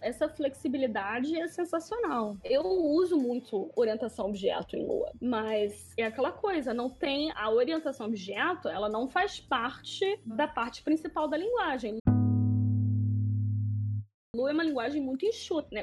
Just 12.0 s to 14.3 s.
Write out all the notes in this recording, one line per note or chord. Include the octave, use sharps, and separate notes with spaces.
G#2 B3